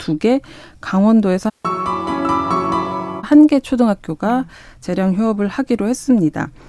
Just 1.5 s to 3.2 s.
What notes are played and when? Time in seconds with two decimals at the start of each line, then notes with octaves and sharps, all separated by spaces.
1.64 F#3 C#6 E6
1.86 B5 D6
2.07 C#4 E4 B5 D6
2.25 E6
2.29 B5 D6
2.51 F#3 C#6 E6
2.72 B5 D6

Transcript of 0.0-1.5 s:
2개, 강원도에서